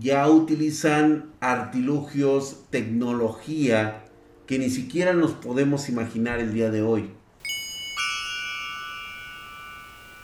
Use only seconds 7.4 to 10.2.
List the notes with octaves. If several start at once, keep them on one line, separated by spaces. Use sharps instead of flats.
C#7 F#7
D6 E6 F#6 D7 F7